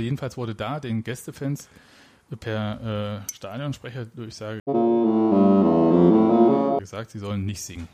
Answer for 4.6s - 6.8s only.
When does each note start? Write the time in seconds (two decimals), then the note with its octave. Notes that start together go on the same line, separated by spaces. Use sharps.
4.68 C#3
4.74 A#2
5.04 A2
5.32 G2
5.62 E2
5.91 F2
6.11 A2
6.30 A#2
6.49 C#3